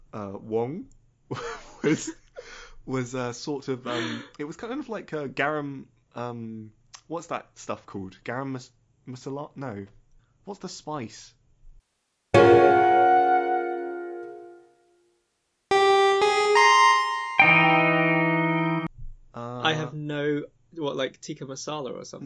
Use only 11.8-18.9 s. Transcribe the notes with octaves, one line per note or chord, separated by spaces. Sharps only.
C#4 F4 G#4 A#4 F#5
G4
G#4
A#5 C6
E3 D#4 G5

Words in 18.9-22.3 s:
Uh, I have no what like tikka masala or something.